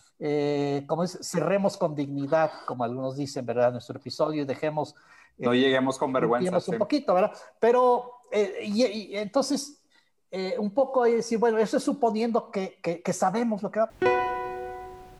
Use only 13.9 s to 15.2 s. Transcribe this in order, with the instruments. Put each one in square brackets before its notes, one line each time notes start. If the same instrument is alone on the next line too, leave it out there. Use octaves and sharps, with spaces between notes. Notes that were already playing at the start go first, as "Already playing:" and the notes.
[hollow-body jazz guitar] F#4 B4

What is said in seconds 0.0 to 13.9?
eh, como es, cerremos con dignidad, como algunos dicen, ¿verdad? Nuestro episodio y dejemos... no lleguemos con vergüenza. un poquito, ¿verdad? Pero, eh, y, entonces, eh, un poco decir, bueno, eso es suponiendo que, que, sabemos lo que va a